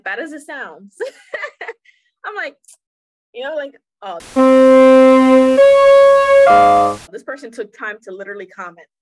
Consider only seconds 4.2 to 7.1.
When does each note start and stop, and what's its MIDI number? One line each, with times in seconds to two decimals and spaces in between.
4.37 5.52 60
5.58 6.44 73
6.47 6.88 44
6.47 6.88 74
6.47 6.88 77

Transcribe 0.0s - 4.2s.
bad as it sounds i'm like you know like oh